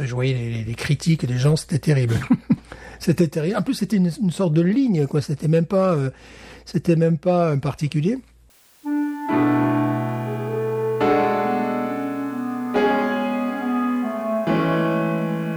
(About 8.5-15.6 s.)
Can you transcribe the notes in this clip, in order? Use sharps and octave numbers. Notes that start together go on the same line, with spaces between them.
D4
B2 A3 D4 E4
G#4
G#4
A4
G#3 D4 F#4 A4
E4
A3
B3
C#4
B3
G#3 C#4 G#4
C#4
B3
A3
E3 G#3 A3 C#4
G#3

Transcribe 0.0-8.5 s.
Je voyais les, les- les critiques des gens, c'était terrible. c'était terrible. En plus, c'était une, une sorte de ligne, quoi. C'était même pas, euh, c'était même pas un particulier.